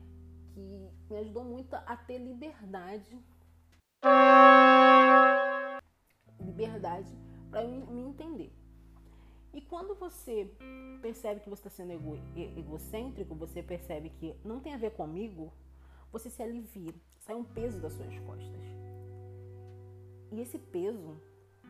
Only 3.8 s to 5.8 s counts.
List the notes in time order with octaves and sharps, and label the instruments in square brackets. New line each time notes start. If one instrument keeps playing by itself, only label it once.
[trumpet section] C4 C#5